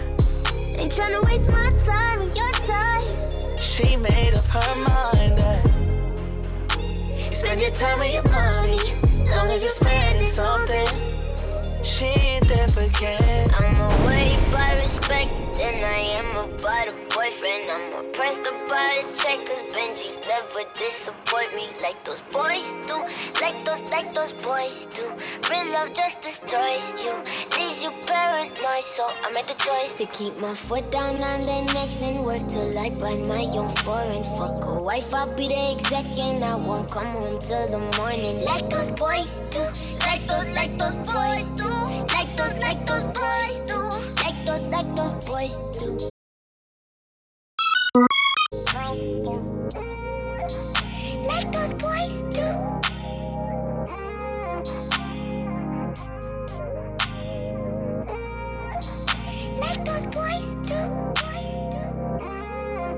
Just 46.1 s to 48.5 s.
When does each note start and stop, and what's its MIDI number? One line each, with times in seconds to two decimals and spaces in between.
47.59 47.73 88
47.75 47.89 90
47.95 48.06 59
48.10 48.34 85
48.37 48.46 87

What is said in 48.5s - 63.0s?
boys do, like those boys do.